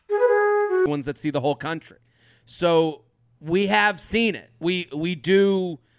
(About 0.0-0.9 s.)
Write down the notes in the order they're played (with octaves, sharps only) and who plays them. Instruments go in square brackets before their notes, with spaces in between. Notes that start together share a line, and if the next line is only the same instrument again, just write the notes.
[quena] G#4
B4
G#4
F#4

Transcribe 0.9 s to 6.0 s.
ones that see the whole country. So we have seen it. We we do